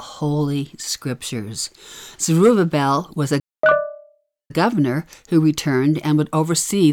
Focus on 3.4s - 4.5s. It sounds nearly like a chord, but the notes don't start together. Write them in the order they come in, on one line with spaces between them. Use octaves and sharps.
D#5 F#6 D6 D5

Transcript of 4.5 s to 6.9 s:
governor who returned and would oversee